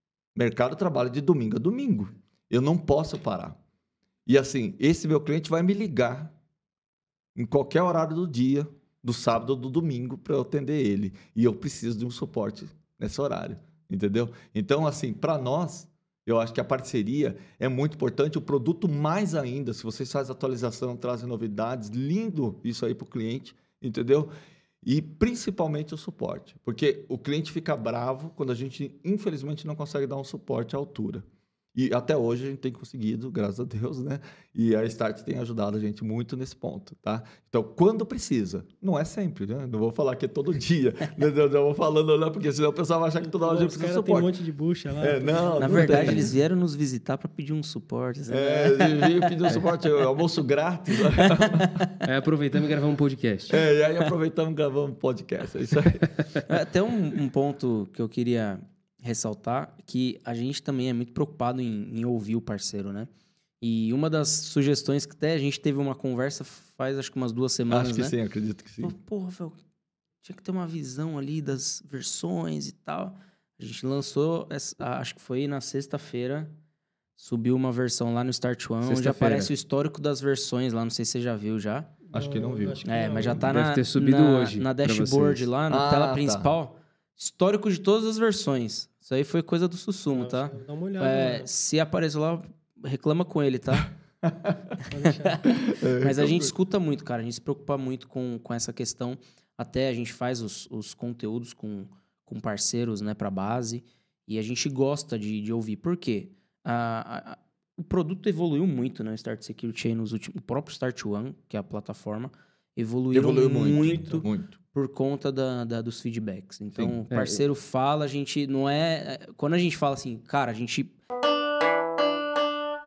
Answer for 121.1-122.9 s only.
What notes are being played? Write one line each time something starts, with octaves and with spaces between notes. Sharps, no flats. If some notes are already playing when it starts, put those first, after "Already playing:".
Already playing: B3
D4
E3
D4
D4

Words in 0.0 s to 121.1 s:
Mercado trabalha de domingo a domingo. Eu não posso parar. E assim, esse meu cliente vai me ligar em qualquer horário do dia, do sábado ou do domingo, para eu atender ele. E eu preciso de um suporte nesse horário, entendeu? Então, assim, para nós, eu acho que a parceria é muito importante. O produto, mais ainda, se vocês fazem atualização, trazem novidades, lindo isso aí para o cliente, entendeu? E principalmente o suporte, porque o cliente fica bravo quando a gente, infelizmente, não consegue dar um suporte à altura. E até hoje a gente tem conseguido, graças a Deus, né? E a Start tem ajudado a gente muito nesse ponto, tá? Então, quando precisa, não é sempre, né? Não vou falar que é todo dia, né? eu vou falando, não, porque senão o pessoal vai achar que toda hora a gente precisa de suporte. tem um monte de bucha lá. É, não, Na não verdade, tem. eles vieram nos visitar para pedir um suporte. sabe? É, ele veio pedir um suporte, almoço grátis. né? Aí aproveitamos e gravamos um podcast. É, e aí aproveitamos e gravamos um podcast, é isso aí. É, Até um, um ponto que eu queria ressaltar, que a gente também é muito preocupado em, em ouvir o parceiro, né? E uma das sugestões que até a gente teve uma conversa faz acho que umas duas semanas, Acho que né? sim, acredito que sim. Porra, velho, tinha que ter uma visão ali das versões e tal. A gente lançou, essa- acho que foi na sexta-feira, subiu uma versão lá no Start One, onde Sexta-feira. aparece o histórico das versões lá, não sei se você já viu já. Acho que não viu. acho que É, não. mas já tá Deve na, ter subido na, hoje na dashboard lá, na Ah, tela tá. Histórico de todas as versões. Isso aí foi coisa do Sussumo, tá? Dá uma olhada. É, lá. se apareceu lá, reclama com ele, tá? Mas a gente escuta muito, cara. A gente se preocupa muito com, com essa questão. Até a gente faz os, os conteúdos com, com parceiros, né, pra base. E a gente gosta de, de ouvir. Por quê? A- a- o produto evoluiu muito, né? Start Security aí nos últimos... O próprio Start One, que é a plataforma, evoluiu, Evoluiu muito, muito. Muito. por conta da, da- dos feedbacks. Então, Sim. o parceiro fala, a gente não é... é, Quando a gente fala assim, cara, a gente